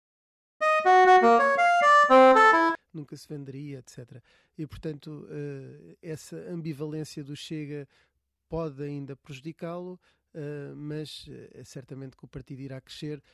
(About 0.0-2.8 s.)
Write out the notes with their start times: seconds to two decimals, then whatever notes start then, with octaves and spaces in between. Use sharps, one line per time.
0.61 D#5
0.85 F#4
1.06 F#4
1.22 A#3
1.39 C#5
1.58 F5
1.82 D5
2.10 C4
2.35 A4
2.53 E4